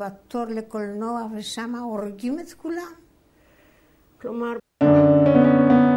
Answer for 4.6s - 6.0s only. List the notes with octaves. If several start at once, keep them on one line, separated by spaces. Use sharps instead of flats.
F#2 D3 D4
C#4
B3
C#4
B3